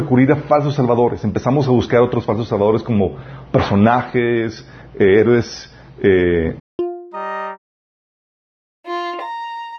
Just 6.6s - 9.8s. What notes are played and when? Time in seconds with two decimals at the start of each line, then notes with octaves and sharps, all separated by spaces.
6.79 F4
7.14 G3 D#5 A#5
8.86 F4
9.22 A#5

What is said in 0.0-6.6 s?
recurrir a falsos salvadores. Empezamos a buscar otros falsos salvadores como personajes, eh, héroes, eh,